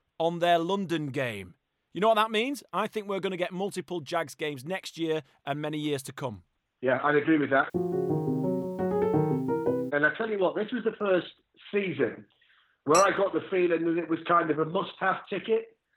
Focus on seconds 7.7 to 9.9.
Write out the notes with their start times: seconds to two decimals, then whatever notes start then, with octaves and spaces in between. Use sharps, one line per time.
7.74 F3 F#4
7.92 C#3 F#4
8.09 D#3
8.27 C3
8.44 F#3
8.62 F#3
8.79 F#3 F#4
8.91 G#4
8.96 F#3
9.02 A4
9.13 D#3
9.31 C3
9.48 E3 A#4
9.66 C3 B4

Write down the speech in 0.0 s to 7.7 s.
on their London game. You know what that means? I think we're going to get multiple Jags games next year and many years to come. Yeah, I agree with that.